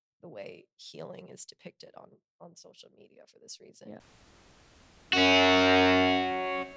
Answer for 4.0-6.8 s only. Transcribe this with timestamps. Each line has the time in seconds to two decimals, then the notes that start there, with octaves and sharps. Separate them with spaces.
5.13 F#2 C#4 F#4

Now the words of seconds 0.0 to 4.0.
the way healing is depicted on on social media for this reason Yeah.